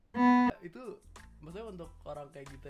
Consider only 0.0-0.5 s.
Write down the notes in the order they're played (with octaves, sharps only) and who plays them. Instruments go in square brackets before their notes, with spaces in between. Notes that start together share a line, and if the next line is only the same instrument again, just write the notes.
[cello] B3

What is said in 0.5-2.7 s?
itu maksudnya untuk orang kayak gitu